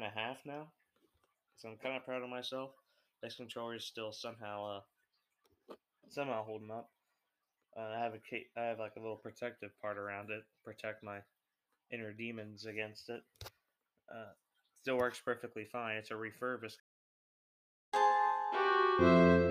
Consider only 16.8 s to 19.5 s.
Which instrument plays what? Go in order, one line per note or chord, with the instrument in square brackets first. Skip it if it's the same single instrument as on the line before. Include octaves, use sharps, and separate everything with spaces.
[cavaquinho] G#4 C5 A5
[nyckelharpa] F#4 G4
[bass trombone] F2 [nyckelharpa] C5 E5